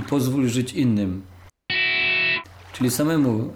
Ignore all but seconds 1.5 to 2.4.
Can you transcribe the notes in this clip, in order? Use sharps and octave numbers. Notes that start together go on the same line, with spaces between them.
E4 F#4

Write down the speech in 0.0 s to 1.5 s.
pozwól żyć innym.